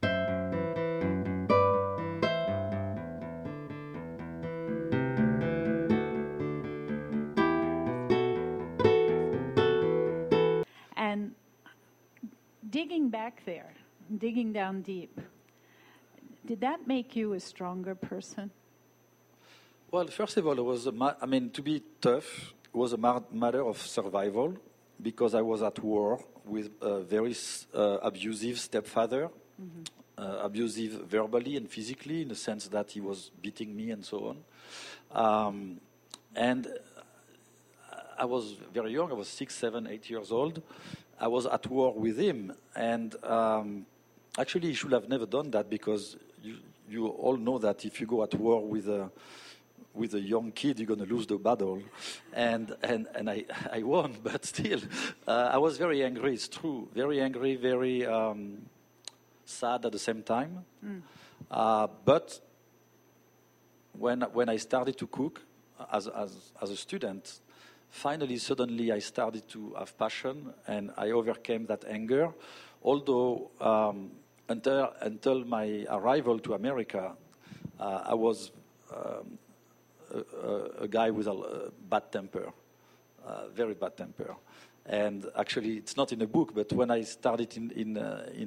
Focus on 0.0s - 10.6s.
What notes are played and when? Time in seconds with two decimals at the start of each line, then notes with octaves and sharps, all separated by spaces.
0.02 F#2 C5 E5
0.28 F#2
0.52 E3
0.76 E3
1.01 F#2
1.25 F#2
1.49 G2 B4 D5
1.74 G2
1.98 E3
2.22 E3 C5 E5
2.48 G2
2.72 G2
2.96 E2
3.21 E2
3.45 D3
3.70 D3
3.94 E2
4.19 E2
4.43 E3
4.67 D2
4.92 C3
5.17 D2
5.41 E3
5.65 D2
5.90 D2 F#4 A4
6.15 D2
6.40 D3
6.64 D3
6.88 D2
7.12 D2
7.37 E2 E4 G4
7.62 E2
7.86 B2
8.10 B2 F#4 A4
8.35 E2
8.59 E2
8.79 B4
8.84 E3 F#4 A4
9.08 E2
9.33 C3
9.57 E2 F#4 A4
9.82 E3
10.06 E2
10.31 E3 F#4 A4